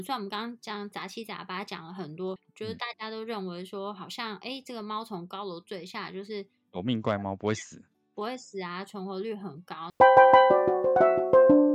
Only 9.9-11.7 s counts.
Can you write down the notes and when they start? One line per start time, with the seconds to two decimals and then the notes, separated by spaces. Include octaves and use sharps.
10.00 C5 G5 B5
10.17 C5 G5 B5
10.33 C5 G5 B5
10.50 F#4 D5
10.68 F#4
10.84 C5
10.96 F#5
11.00 F#4 E5
11.18 F#4
11.33 C5
11.50 D4